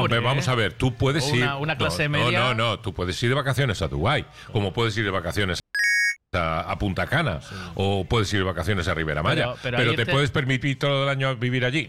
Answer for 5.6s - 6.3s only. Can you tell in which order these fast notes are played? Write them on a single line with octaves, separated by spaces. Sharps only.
G#6 A#6 C#7